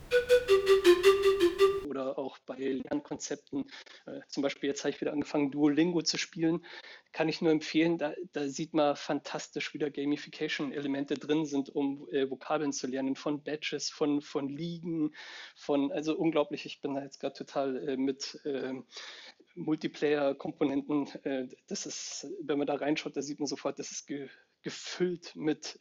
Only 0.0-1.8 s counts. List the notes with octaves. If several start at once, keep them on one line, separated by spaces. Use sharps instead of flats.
B4
B4
G4
G4
F4
G4
G4
F4
G4